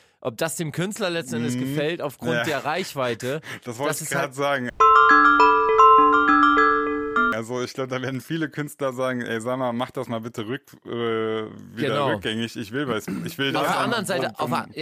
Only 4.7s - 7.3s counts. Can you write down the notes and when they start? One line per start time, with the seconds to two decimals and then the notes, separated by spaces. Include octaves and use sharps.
4.80 A4 C6 E6
4.96 D6 F6
5.09 D4 E6 G#6
5.24 D6 F6
5.39 A4 B5 D6
5.69 A4
5.78 C6 E6
5.98 D4
6.13 D6 F6
6.28 D4 E6 G#6
6.43 D6 F6
6.57 A4 E6 G#6
6.87 A4
7.16 B3 D6 F6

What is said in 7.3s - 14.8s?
Also ich glaube, da werden viele Künstler sagen, ey, sag mal, mach das mal bitte rück, äh, wieder Genau. rückgängig. Ich will was, ich will das. Auf der anderen Seite, auf,